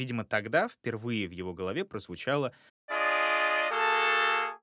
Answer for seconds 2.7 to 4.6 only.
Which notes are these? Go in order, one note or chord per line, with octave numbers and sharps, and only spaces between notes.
D4 F4 G#4 D5 D#5
A#3 F#4 G#4 A4